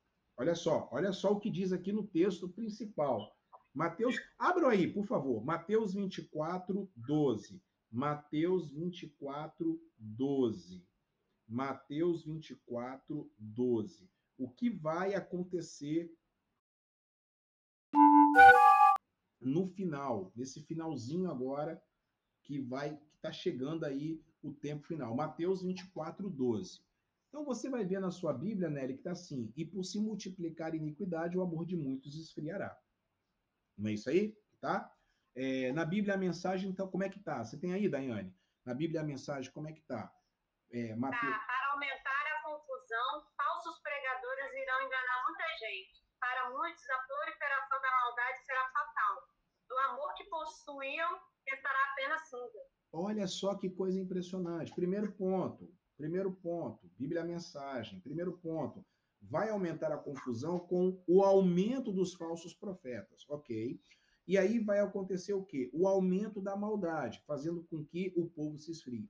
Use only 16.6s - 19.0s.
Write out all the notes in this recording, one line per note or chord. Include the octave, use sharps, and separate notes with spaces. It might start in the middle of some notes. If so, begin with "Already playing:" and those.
D4 A5 B5
B4 G5 F#6
G5 G#5 D6